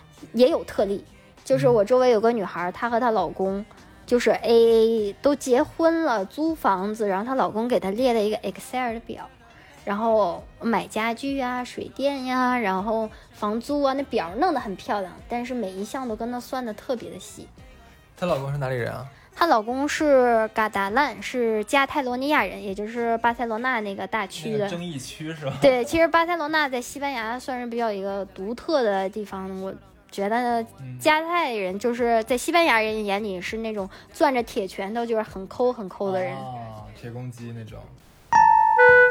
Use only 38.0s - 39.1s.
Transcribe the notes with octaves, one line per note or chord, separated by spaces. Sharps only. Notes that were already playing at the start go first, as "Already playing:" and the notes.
A5 A#5
B4